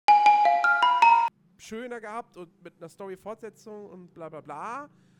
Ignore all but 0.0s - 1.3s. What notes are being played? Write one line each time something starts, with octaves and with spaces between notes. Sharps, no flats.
G#5
G#5
F5
F6
B5
A#5